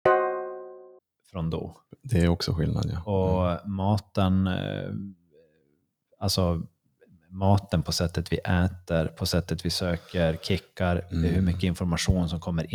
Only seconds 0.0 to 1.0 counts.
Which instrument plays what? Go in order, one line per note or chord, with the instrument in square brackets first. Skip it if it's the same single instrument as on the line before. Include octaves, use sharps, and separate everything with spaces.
[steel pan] F#4 C5 D#5 F#5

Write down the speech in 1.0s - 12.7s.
från då. Det är också skillnad, ja. Och maten, eh, alltså maten på sättet vi äter, på sättet vi söker kickar, hur mycket information som kommer